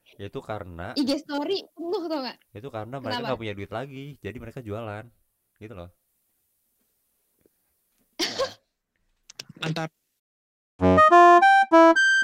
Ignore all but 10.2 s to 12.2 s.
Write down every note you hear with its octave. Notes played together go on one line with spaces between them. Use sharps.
F#2
D#5
F4
G5
E4
G6